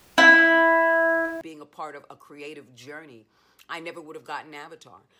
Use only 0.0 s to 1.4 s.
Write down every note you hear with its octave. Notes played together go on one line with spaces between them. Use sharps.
E4